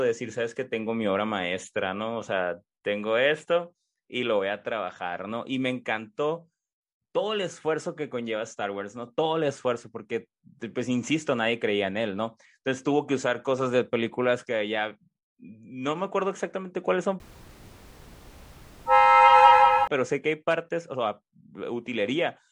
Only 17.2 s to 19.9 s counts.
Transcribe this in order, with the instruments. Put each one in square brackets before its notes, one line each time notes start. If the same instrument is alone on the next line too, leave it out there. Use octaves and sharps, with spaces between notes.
[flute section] C5 G#5 A#5 E6